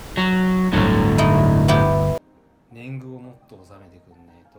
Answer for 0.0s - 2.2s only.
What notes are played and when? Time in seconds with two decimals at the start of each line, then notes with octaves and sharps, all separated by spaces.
0.17 F#3
0.73 G1 D2 A2 D3 F#3
1.18 D#4 E4
1.68 B3 E4 G4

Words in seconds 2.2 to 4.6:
年貢をもっと納めてくんねえと。